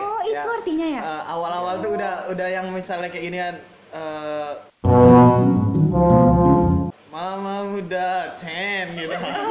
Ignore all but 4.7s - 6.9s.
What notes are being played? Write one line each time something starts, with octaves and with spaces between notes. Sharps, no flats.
F#2 B2
F3 B3
A#2
F#3 C#4
G#2
D#3 F#3
C#2 F3
B2 G#3 B3
C#2 F3
C#3 G#3 C#4
F2